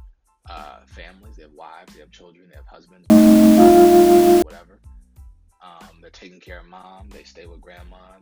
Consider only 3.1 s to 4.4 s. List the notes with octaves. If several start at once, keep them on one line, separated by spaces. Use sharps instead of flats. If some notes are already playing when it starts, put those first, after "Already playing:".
Already playing: G3 A3 D#4 D#5
C4
G3 F4 F5
G3